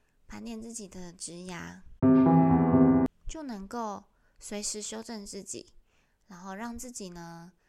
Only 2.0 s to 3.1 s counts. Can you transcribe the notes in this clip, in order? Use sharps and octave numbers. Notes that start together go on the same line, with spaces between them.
C3
E3
E2
C3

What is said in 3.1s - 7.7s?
就能够随时修正自己，然后让自己呢